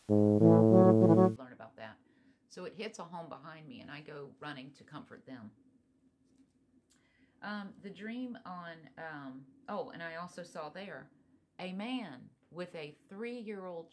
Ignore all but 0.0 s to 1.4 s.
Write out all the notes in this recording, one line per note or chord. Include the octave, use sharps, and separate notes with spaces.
G#2
A2 E3
F#3
A2
F#3
E3
F#3